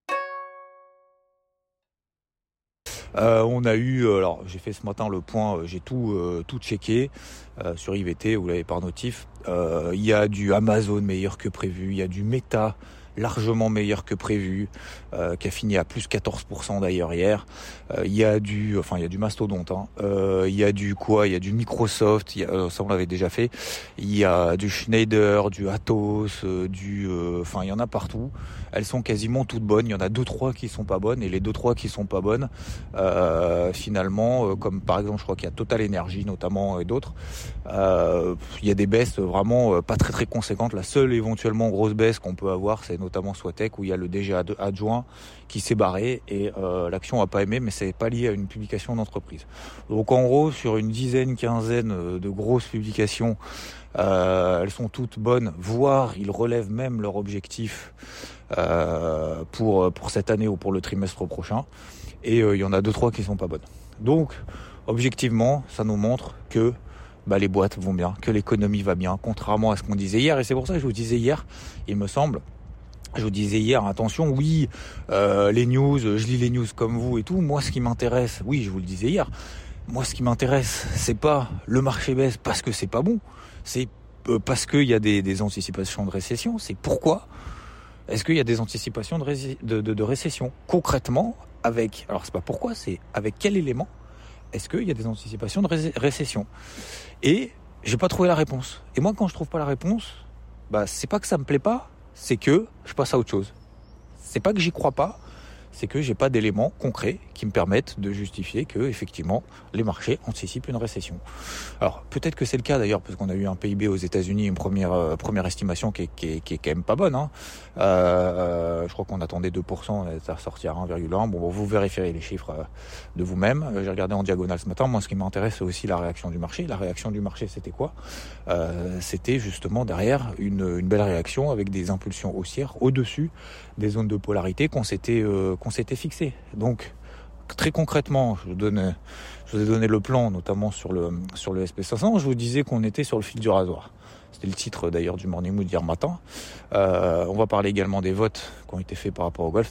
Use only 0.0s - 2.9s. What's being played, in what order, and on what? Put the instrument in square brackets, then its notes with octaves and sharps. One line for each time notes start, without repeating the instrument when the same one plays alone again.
[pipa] F#4 C#5